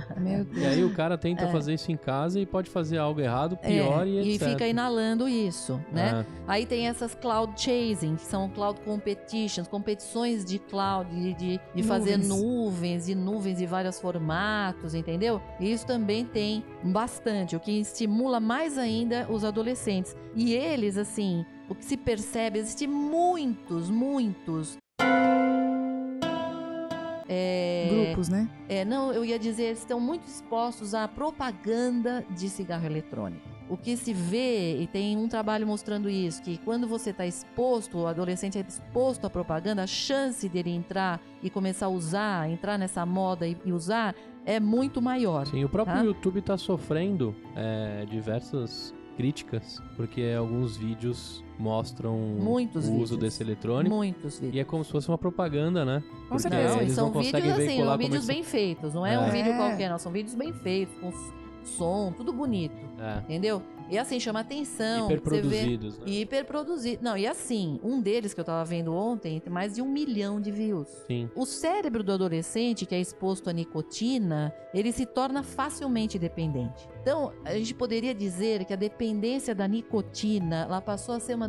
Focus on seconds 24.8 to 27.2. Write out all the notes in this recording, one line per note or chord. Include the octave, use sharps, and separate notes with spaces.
C4 A4 B4 F5 F#5 B5
A5
E4
E4